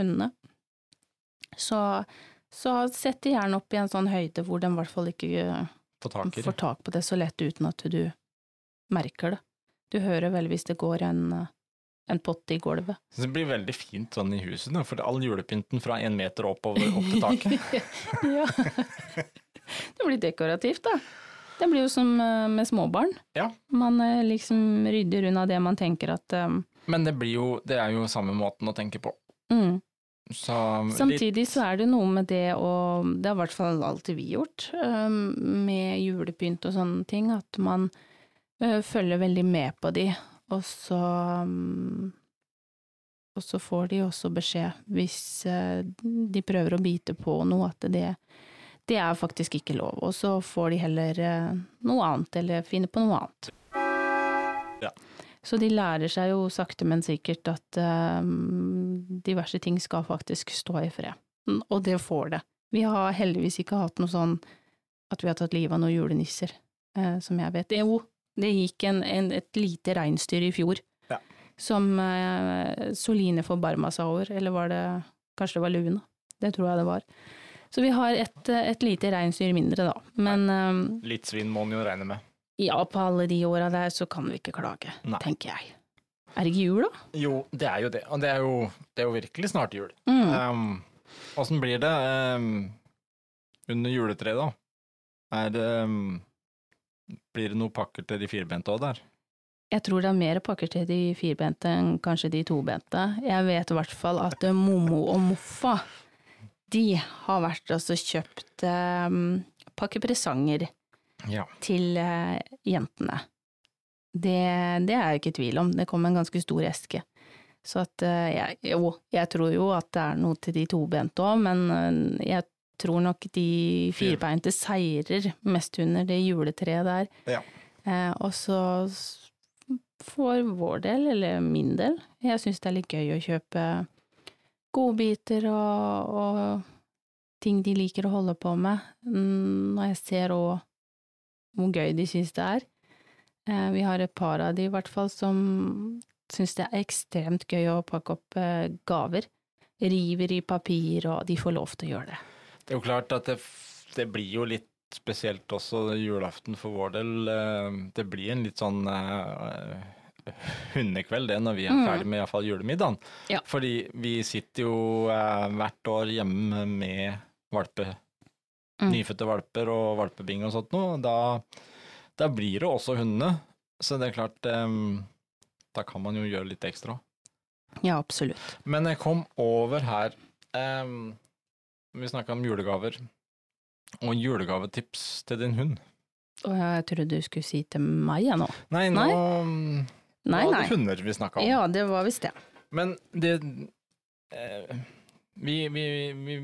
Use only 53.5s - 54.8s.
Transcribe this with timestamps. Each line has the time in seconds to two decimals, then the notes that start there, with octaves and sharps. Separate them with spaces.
53.73 C#4 E4 F#4 G4 E5 G#5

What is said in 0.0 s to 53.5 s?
hundene. Så, så sett gjerne opp i en sånn høyde hvor de i hvert fall ikke eh, På får tak på det så lett uten at du merker det. Du hører vel hvis det går en, en pott i gulvet. Det blir veldig fint sånn i huset, for all julepynten fra en meter oppover opp til taket. ja. Det blir dekorativt, da. Det blir jo som eh, med småbarn. Ja. Man eh, liksom rydder unna det man tenker at um, Men det blir jo, det er jo samme måten å tenke på. mm. Så litt, Samtidig så er det noe med det å Det har i hvert fall alltid vi gjort, um, med julepynt og sånne ting, at man uh, følger veldig med på de, og så um, Og så får de også beskjed hvis uh, de prøver å bite på noe, at det det er faktisk ikke lov, og så får de heller eh, noe annet, eller finne på noe annet.